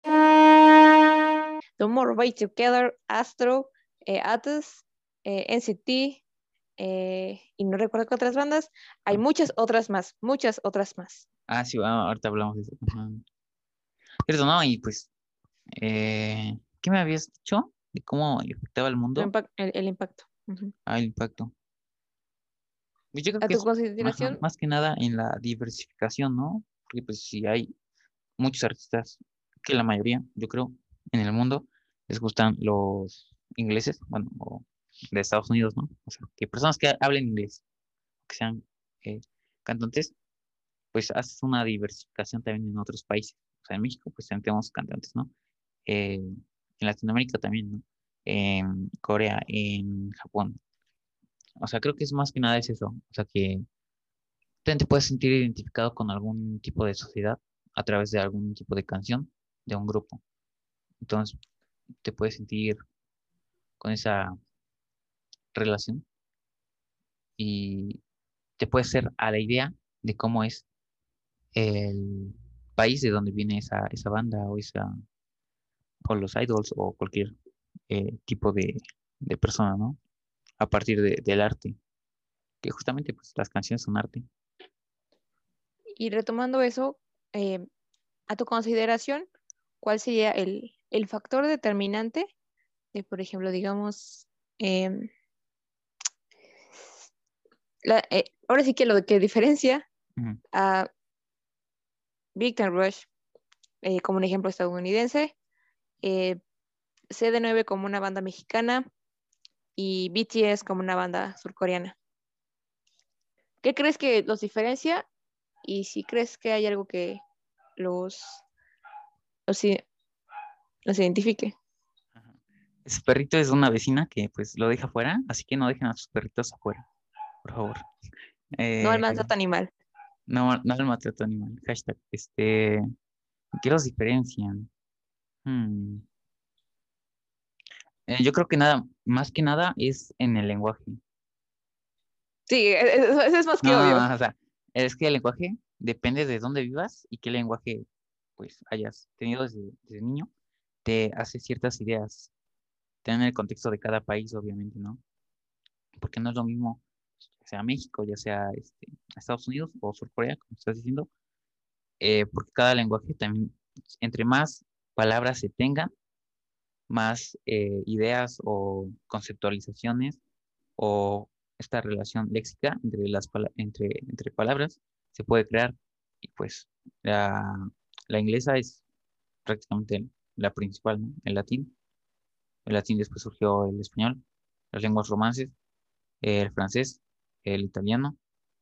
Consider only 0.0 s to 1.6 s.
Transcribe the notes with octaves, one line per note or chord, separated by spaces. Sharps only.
D#4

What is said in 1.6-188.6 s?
The More Way Together, Astro, eh, Atos, eh, NCT, eh, y no recuerdo qué otras bandas, hay ah. muchas otras más, muchas otras más. Ah, sí, ahorita hablamos de eso. No, y pues, ¿qué me habías dicho? ¿De cómo afectaba el mundo? El, impacto. Ah, el impacto. Yo creo que tu consideración? más que nada en la diversificación, ¿no? porque pues si hay muchos artistas, que la mayoría, yo creo, en el mundo, les gustan los ingleses, bueno, o de Estados Unidos, ¿no? O sea, que personas que hablen inglés, que sean eh, cantantes, pues haces una diversificación también en otros países. O sea, en México, pues tenemos cantantes, ¿no? Eh, en Latinoamérica también, ¿no? En Corea, en Japón. O sea, creo que es más que nada es eso. O sea, que te puedes sentir identificado con algún tipo de sociedad a través de algún tipo de canción de un grupo. Entonces, te puedes sentir con esa relación y te puedes ser a la idea de cómo es el país de donde viene esa, esa banda o esa o los idols o cualquier eh, tipo de, de, persona, ¿no? A partir del arte, que justamente pues las canciones son arte. Y retomando eso, eh, a tu consideración, ¿cuál sería el, factor determinante de, por ejemplo, digamos, em, eh, ahora sí que lo que diferencia a Victor Rush eh, como un ejemplo estadounidense, CD9 como una banda mexicana y BTS como una banda surcoreana. ¿Qué crees que los diferencia y si crees que hay algo que los, los, identifique. Su perrito es una vecina que pues lo deja afuera, así que no dejen a sus perritos afuera, por favor. no al maltrato animal. No, no al maltrato animal. Hashtag. Este, ¿Qué los diferencian? Hmm. Eh, yo creo que nada, más que nada es en el lenguaje. Sí, e, e, eso es más que obvio. O sea, es que el lenguaje depende de dónde vivas y qué lenguaje pues hayas tenido desde, niño, te hace ciertas ideas. Tener el contexto de cada país, obviamente, ¿no? Porque no es lo mismo, ya sea México, ya sea este, Estados Unidos o Sur Corea, como estás diciendo, eh, porque cada lenguaje también, entre más palabras se tengan, más eh, ideas o conceptualizaciones o esta relación léxica entre, las, entre, entre palabras se puede crear. Y pues la, la inglesa es prácticamente la principal, el latín. El latín después surgió el español, las lenguas romances, el francés, el italiano,